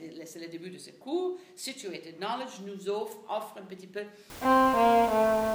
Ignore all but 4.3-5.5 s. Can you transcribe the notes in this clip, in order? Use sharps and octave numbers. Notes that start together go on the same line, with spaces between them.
C4
A#3
A3